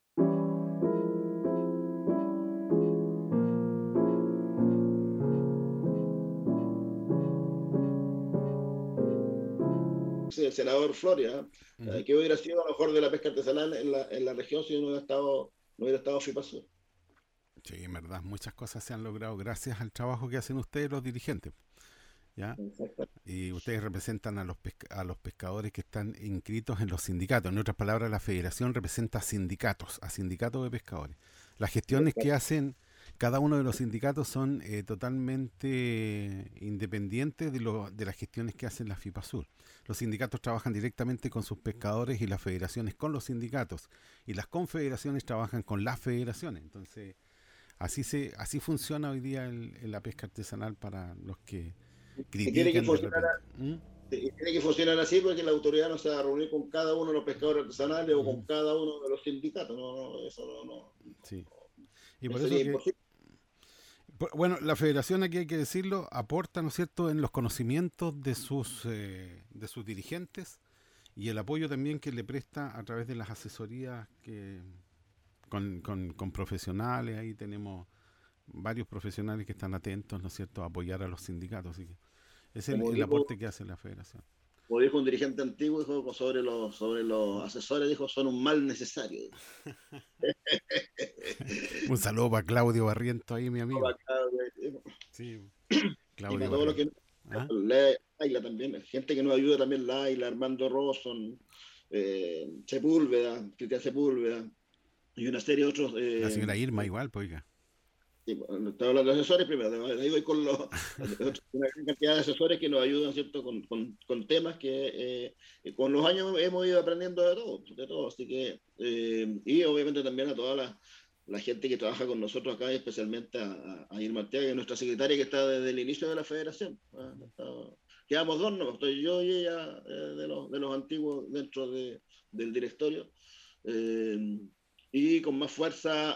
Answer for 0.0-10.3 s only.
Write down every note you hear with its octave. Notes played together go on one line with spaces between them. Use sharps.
E3 G3 C#4 E4 G4
F3 G#3 E4 A#4
F3 C4 E4 G#4
G3 C#4 E4
E3 G#3 C#4 F4 G#4
A#2 F3 A#3
F3 A#3 C#4 E4 G#4
A#2 F3 A#3 C#4
C#3 F3 A#3
E3 G#3 C4
A#2 G3 C#4 E4
C#3 E3 G3 C#4
C#3 G3 C#4
C#3 G3 C#4
A#2 G#3 C4 G4 A#4
C#3 F3 G#3 E4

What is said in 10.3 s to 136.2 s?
sí, el senador Floria, ¿eh? Ujú. que hubiera sido a lo mejor de la pesca artesanal en la, en la región si no hubiera estado, no hubiera estado FIPASUR. Sí, en verdad, muchas cosas se han logrado gracias al trabajo que hacen ustedes los dirigentes. ¿Ya? Y ustedes representan a los, a los pescadores que están inscritos en los sindicatos. En otras palabras, la federación representa a sindicatos, a sindicatos de pescadores. Las gestiones que hacen cada uno de los sindicatos son eh, totalmente independientes de, lo- de las gestiones que hacen la FIPASUR. Los sindicatos trabajan directamente con sus pescadores y las federaciones con los sindicatos. Y las confederaciones trabajan con las federaciones. Entonces, así se así funciona hoy día el- la pesca artesanal para los que critican tiene que funcionar, y tiene que funcionar así porque la autoridad no se va a reunir con cada uno de los pescadores artesanales o con cada uno de los sindicatos. No, no, eso no. no. Sí. Y por Sería eso que- imposible. bueno, la federación aquí hay que decirlo, aporta, ¿no es cierto?, en los conocimientos de sus eh, de sus dirigentes y el apoyo también que le presta a través de las asesorías que con, con- con profesionales, ahí tenemos varios profesionales que están atentos, ¿no es cierto?, a apoyar a los sindicatos. Así que es el, Como el dijo- aporte que hace la federación. Como dijo un dirigente antiguo, dijo sobre los, sobre los asesores, dijo, son un mal necesario. Un saludo para Claudio Barriento ahí, mi amigo. Sí, Y Claudio para los que ¿Ah? la Laila también, gente que nos ayuda también, Laila, Armando Rosson, eh, Sepúlveda, Cristian Sepúlveda, y una serie de otros. eh, La señora Irma igual, pues oiga. Sí, bueno, estoy hablando de asesores primero, de- ahí voy con los, una gran cantidad de asesores que nos ayudan, ¿cierto?, con, con- con temas que eh, con los años hemos ido aprendiendo de todo, de todo, así que, eh, y obviamente también a toda la, la gente que trabaja con nosotros acá, y especialmente a, a- Irma Arteaga, que es nuestra secretaria que está desde el inicio de la federación. Está- quedamos dos, no, estoy yo y ella eh, de, los, de los antiguos dentro de- del directorio. Y con más fuerza